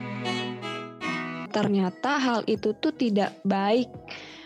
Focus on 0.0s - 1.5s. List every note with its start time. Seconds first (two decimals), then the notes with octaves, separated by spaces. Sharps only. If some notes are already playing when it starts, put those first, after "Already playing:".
Already playing: B2 G#3 B3
0.23 F#4 A4
0.62 E4 G#4
1.00 E3 B3 D#4 F#4